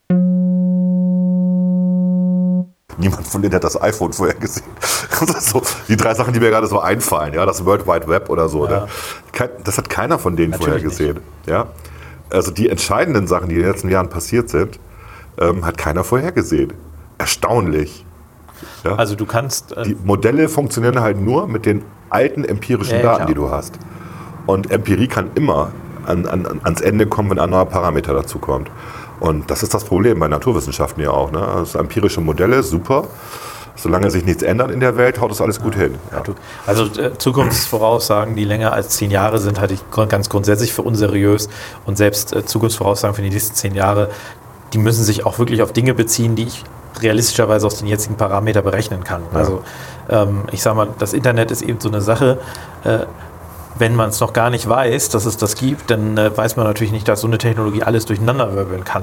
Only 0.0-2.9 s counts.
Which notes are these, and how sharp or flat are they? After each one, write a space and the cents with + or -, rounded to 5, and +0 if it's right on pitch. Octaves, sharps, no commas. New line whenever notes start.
F#3 -35